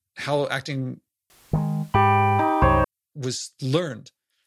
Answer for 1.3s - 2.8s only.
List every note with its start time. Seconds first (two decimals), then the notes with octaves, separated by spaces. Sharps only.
1.53 D#3 G3 G#3
1.94 G#2 G4 G5 B5
2.39 D#4
2.62 C2 F#2 C5 C#5